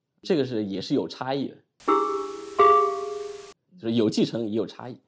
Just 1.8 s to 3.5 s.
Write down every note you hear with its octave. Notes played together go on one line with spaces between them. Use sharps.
D4 E4 G4 G#4 E6
G4 G#4 F5 C6